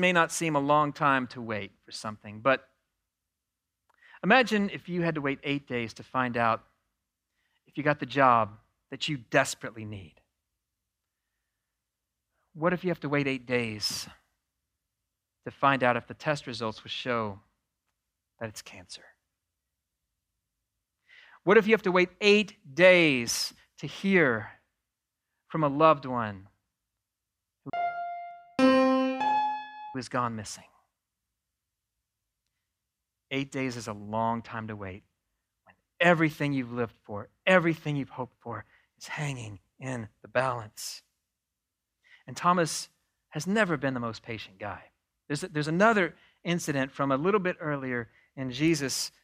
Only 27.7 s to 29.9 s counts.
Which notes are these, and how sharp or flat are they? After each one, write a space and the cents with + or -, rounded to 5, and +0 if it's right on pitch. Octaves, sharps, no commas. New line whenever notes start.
F5 -5
C4 +0
G#5 +35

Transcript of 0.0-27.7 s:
may not seem a long time to wait for something, but imagine if you had to wait eight days to find out if you got the job that you desperately need? What if you have to wait eight days to find out if the test results will show that it's cancer? What if you have to wait eight days to hear from a loved one who